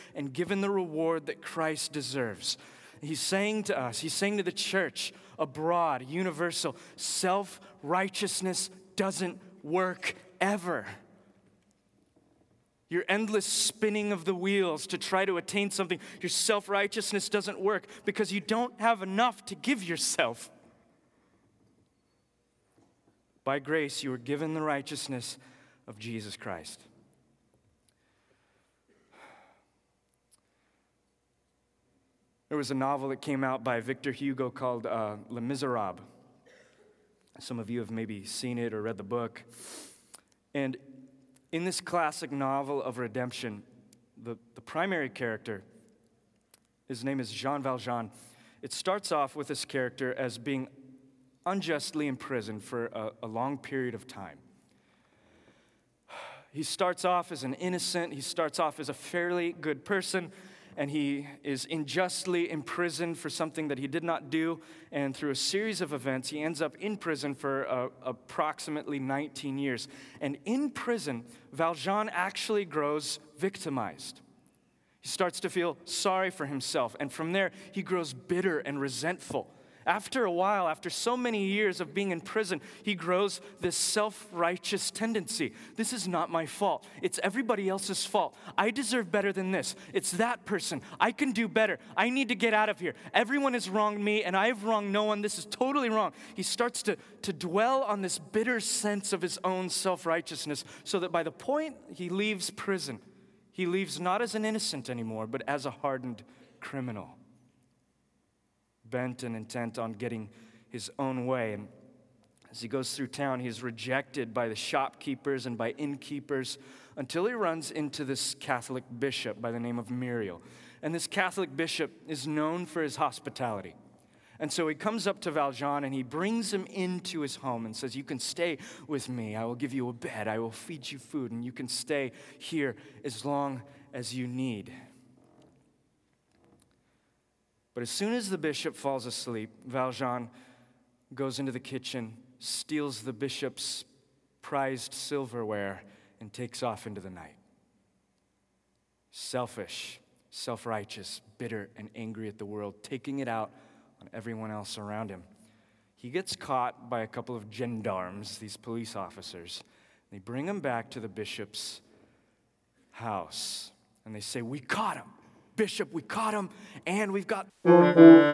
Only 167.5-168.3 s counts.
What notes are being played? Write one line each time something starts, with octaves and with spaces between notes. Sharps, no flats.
E3 F3
D3
D3 E3